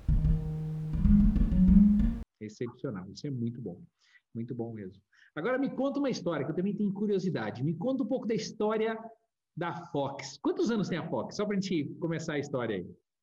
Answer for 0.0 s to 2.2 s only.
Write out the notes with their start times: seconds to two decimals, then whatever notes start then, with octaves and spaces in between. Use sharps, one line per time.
0.09 D#3
0.25 D#3
0.93 G3
1.05 G#3
1.20 A3
1.36 B3
1.52 F#3
1.68 G#3
1.99 A#3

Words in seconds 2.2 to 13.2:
É excepcional, isso é muito bom, muito bom mesmo. Agora me conta uma história que eu também tenho curiosidade. Me conta um pouco da história da Fox. Quantos anos tem a Fox? Só para a gente começar a história aí.